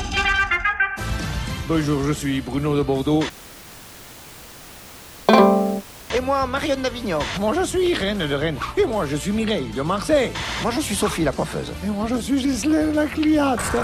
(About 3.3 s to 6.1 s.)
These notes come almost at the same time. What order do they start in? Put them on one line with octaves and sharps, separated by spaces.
A3 C4 G3